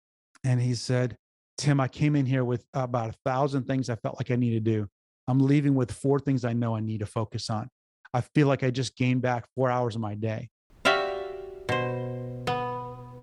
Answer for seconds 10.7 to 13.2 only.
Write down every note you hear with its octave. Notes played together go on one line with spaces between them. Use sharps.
F#4 G4 D5 E5 F5
B2 C5
B3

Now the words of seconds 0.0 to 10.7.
And he said, Tim, I came in here with about a thousand things I felt like I need to do. I'm leaving with four things I know I need to focus on. I feel like I just gained back four hours of my day.